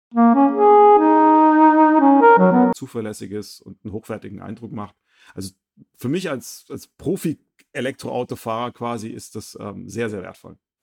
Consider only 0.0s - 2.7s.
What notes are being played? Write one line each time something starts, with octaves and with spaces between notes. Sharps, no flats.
A#3
C#4
G#4
D#4
C#4
A#4
F#3
B3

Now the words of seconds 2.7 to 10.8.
zuverlässig ist und einen hochwertigen Eindruck macht. Also für mich als, als Profi-Elektroautofahrer quasi ist das ähm, sehr, sehr wertvoll.